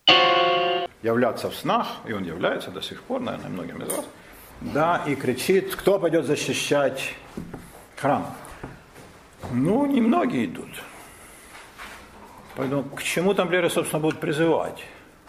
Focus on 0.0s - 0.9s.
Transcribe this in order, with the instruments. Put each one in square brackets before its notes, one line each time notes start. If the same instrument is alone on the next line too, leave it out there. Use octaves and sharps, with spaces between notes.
[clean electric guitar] F4 F#4 C5 C#5 F5 F#5